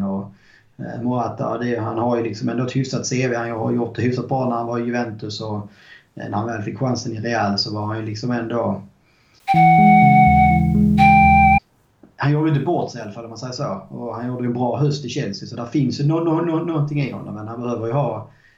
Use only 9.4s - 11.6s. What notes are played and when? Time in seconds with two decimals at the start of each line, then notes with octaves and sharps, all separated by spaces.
9.48 G5
9.54 E3 F#5
9.78 G#3
10.02 C#3
10.27 D#2
10.51 E3
10.75 G#3
10.98 C#3 G5
11.23 D#2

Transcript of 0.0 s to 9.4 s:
Och, Eh, Morata, det, han har ju liksom ändå ett hyfsat CV. Han har gjort det hyfsat bra när han var i Juventus och eh, när han väl fick chansen i Real så var han ju liksom ändå...